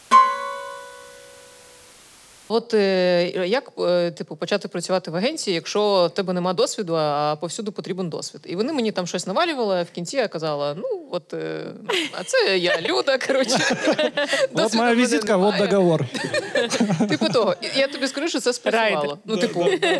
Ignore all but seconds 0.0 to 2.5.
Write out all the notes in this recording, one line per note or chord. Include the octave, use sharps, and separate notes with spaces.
B4 C#5 C6 C#6